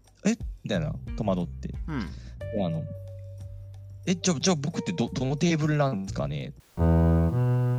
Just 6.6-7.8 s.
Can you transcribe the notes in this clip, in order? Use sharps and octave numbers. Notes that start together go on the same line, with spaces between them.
E2
B2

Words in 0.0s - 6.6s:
え？みたいな、戸惑って、うん。であの、え、じゃあ、じゃあ僕ってど、どのテーブルなんですかね？